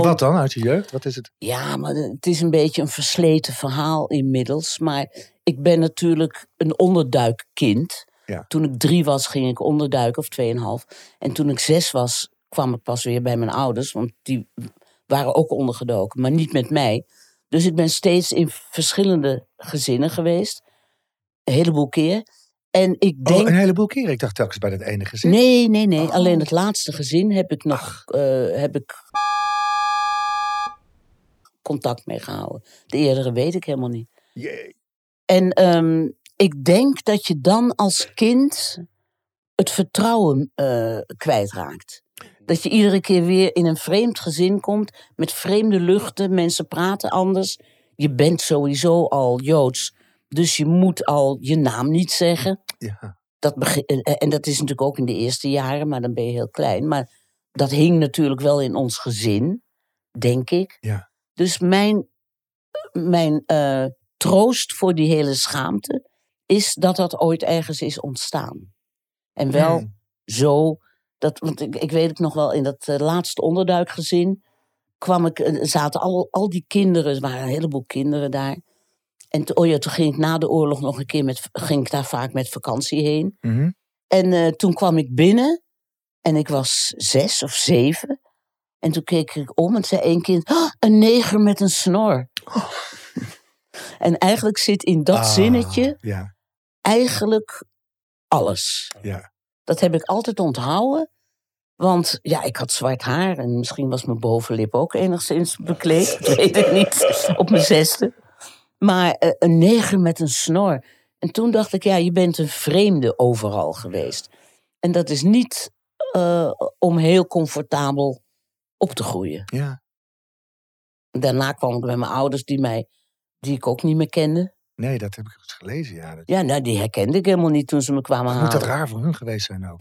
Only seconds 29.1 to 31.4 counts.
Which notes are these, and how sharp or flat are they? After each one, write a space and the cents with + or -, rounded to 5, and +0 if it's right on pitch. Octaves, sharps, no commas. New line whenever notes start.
G#5 +0 D6 +20